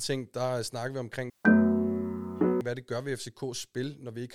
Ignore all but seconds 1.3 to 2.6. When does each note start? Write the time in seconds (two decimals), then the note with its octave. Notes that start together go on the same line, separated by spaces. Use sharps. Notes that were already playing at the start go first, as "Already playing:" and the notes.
1.45 F#2 F#3 A3 B3
2.41 F#3 B3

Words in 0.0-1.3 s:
ting, der snakker vi omkring,